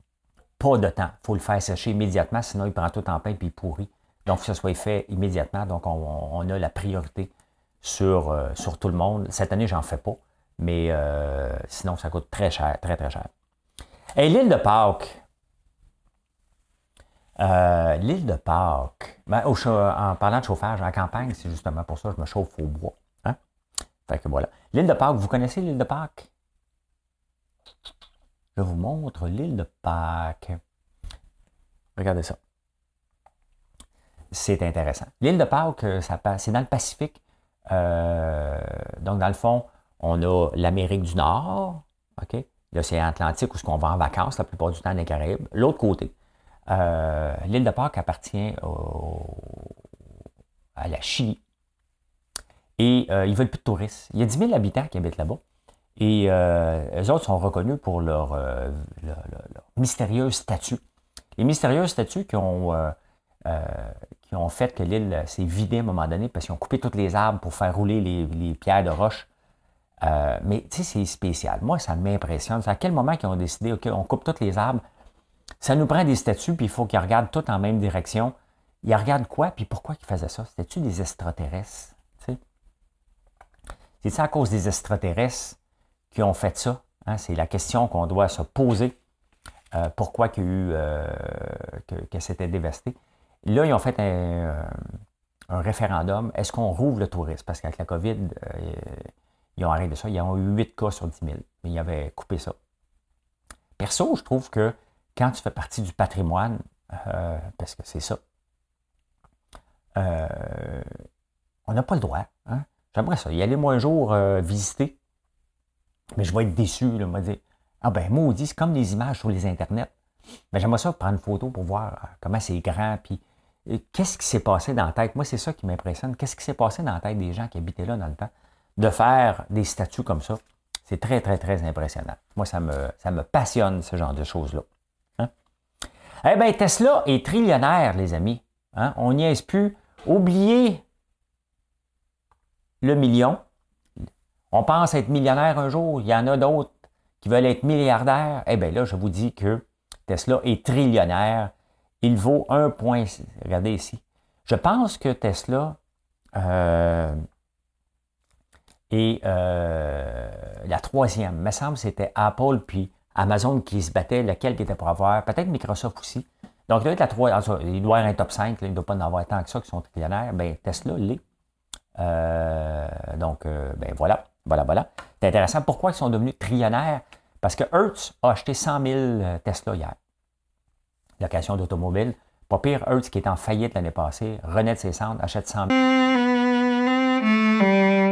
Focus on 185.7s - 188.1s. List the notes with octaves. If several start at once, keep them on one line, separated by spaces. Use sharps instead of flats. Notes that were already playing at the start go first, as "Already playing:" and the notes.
Already playing: C4
B3
C4
A3
G3